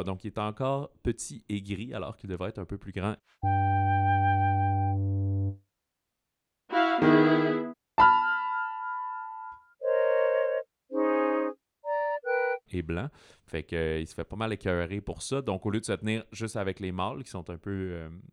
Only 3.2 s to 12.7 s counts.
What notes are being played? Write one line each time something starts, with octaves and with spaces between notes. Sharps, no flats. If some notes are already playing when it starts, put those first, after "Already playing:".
G2 G5
E4 F#4 F5
D#3 B3 E4 G#4
A5 B5 F6
A#4 C5 C#5 D#5
C#4 D#4 G#4 C5
D5 A#5
A#4 B4 G5 F#6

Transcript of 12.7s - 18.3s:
et blanc. Fait que, il se fait pas mal écœurer pour ça. Donc, au lieu de se tenir juste avec les mâles, qui sont un peu, euh,